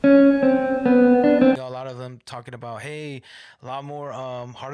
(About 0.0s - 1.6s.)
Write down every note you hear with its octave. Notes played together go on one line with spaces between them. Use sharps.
C#4
C4
B3
D4
C4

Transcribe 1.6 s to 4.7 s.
a lot of them talking about, hey, a lot more um, heart